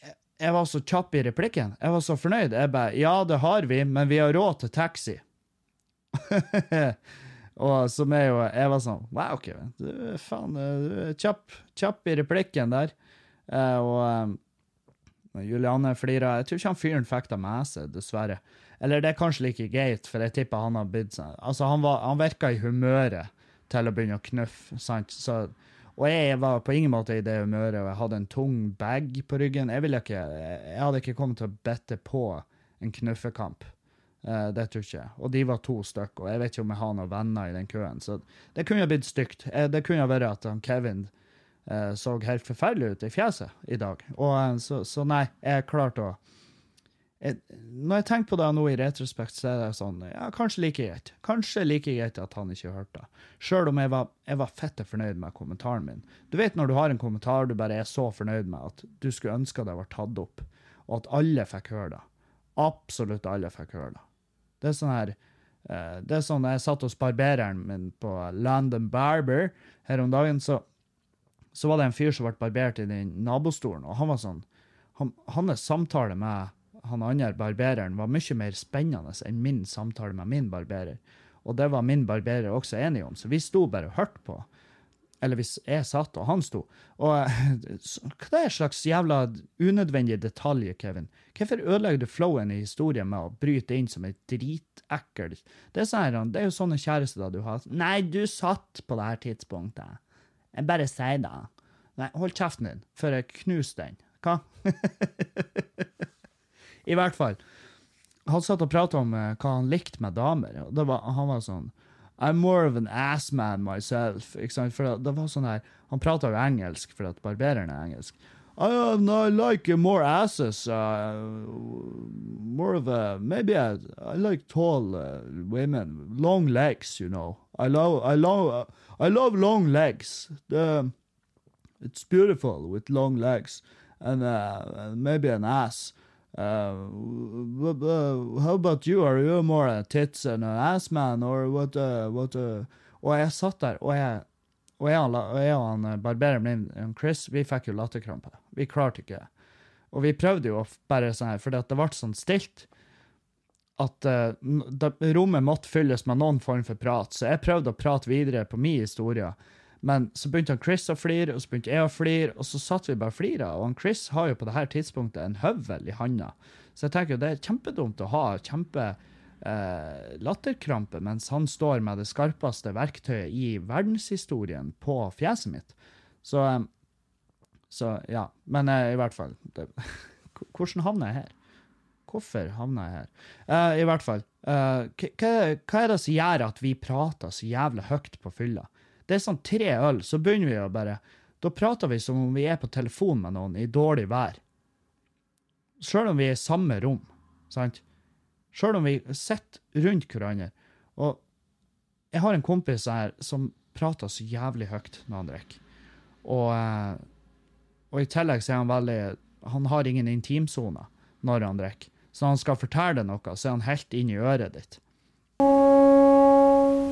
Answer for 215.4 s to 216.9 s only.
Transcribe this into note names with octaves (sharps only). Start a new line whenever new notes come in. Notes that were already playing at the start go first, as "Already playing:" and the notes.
Already playing: C#4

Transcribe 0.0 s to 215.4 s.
jeg var så kjapp i replikken. Jeg var så fornøyd. Jeg bare Ja, det har vi, men vi har råd til taxi. og som er jo Jeg var sånn Wow, Kevin. Du faen, du er kjapp, kjapp i replikken der. Uh, og um, Juliane flirer. Jeg tror ikke han fyren fikk det med seg, dessverre. Eller det er kanskje like greit, for jeg tipper han har bidd seg Altså, han, var, han virka i humøret til å begynne å knuffe, sant. Så, og jeg var på ingen måte i det humøret, og jeg hadde en tung bag på ryggen. Jeg, ville ikke, jeg hadde ikke kommet til å bette på en knuffekamp. Uh, det tror ikke jeg. Og de var to stykker, og jeg vet ikke om jeg har noen venner i den køen. Så det kunne blitt stygt. Eh, det kunne vært at han Kevin så helt forferdelig ut i fjeset i dag. Og, eh, så, så, nei, jeg klarte å jeg, Når jeg tenker på det nå i retrospekt, så er det sånn Ja, kanskje like greit. Kanskje like greit at han ikke hørte det. Sjøl om jeg var, jeg var fette fornøyd med kommentaren min. Du vet når du har en kommentar du bare er så fornøyd med at du skulle ønske det var tatt opp, og at alle fikk høre det. Absolutt alle fikk høre det. Det er sånn her eh, Det er sånn jeg satt hos barbereren min på London Barber her om dagen, så, så var det en fyr som ble barbert i den nabostolen, og han var sånn han, Hans samtale med han andre barbereren var mye mer spennende enn min samtale med min barberer. Og det var min barberer også enig om, så vi sto bare og hørte på. Eller hvis jeg satt og han sto. Og hva er en slags jævla unødvendig detalj, Kevin? Hvorfor ødelegger du flowen i historien med å bryte inn som et dritekkel Det sånn, det er jo sånne kjærester du har. Nei, du satt på det her tidspunktet. Jeg bare sier det. Nei, hold kjeften din, før jeg knuser den. Hva? I hvert fall. Han satt og prata om uh, hva han likte med damer. og var, Han var sånn I'm more of an ass man myself. Ikke sant? For det, det var sånn her, Han prata jo engelsk, for at barbereren er engelsk. I, I like more asses. Uh, more of a maybe I, I like tall uh, women, long legs. You know, I love I love I love long legs. The, it's beautiful with long legs and uh, maybe an ass. Uh, how about you? Are you more a tits and an ass man, or what? Uh, what uh? Og jeg satt der, og jeg og jeg, og han eh, barbereren min, Chris, vi fikk jo latterkrampe. Vi klarte ikke Og vi prøvde jo bare sånn her, for det ble sånn stilt at uh, rommet måtte fylles med noen form for prat. Så jeg prøvde å prate videre på min historie. Men så begynte han Chris å flire, og så begynte jeg å flire, og så satt vi bare og flira. Og han Chris har jo på det her tidspunktet en høvel i handa. Så jeg tenker jo det er kjempedumt å ha kjempe eh, latterkrampe mens han står med det skarpeste verktøyet i verdenshistorien på fjeset mitt. Så, eh, så ja. Men eh, i hvert fall det, Hvordan havner jeg her? Hvorfor havna jeg her? Eh, I hvert fall. Uh, hva, er det som gjør at vi prater så jævlig høyt på fylla? Det er sånn tre øl, så begynner vi å bare Da prater vi som om vi er på telefon med noen i dårlig vær. Sjøl om vi er i samme rom, sant? Sjøl om vi sitter rundt hverandre. Og jeg har en kompis her som prater så jævlig høyt når han drikker. Og, eh, og, i tillegg så er han veldig Han har ingen intimsoner når han drikker. Så når han skal fortelle deg noe, så er han helt inn i øret ditt.